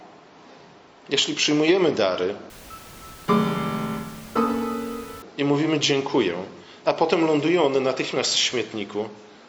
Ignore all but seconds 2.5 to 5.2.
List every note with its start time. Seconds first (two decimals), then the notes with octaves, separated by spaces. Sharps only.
2.70 E6
3.28 F1 D#3 F#3 G#3 A3 D6
4.35 A#3 C#4 A4 B4 C#5 D#6 E6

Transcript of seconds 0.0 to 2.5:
Jeśli przyjmujemy dary